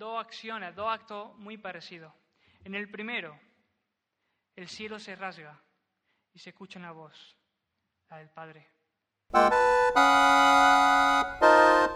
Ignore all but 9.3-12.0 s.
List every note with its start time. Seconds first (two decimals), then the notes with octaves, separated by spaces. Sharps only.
9.34 G#3 A#3 F4 F#5 G5 E6
9.51 B4 A5
9.96 C#4 F5 F#5 B5 D#6 F#6
11.42 D#4 F4 A#4 C5 D#5 A5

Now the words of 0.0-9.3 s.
acciones, dos actos muy parecidos. En el primero, el cielo se rasga y se escucha una voz la del Padre.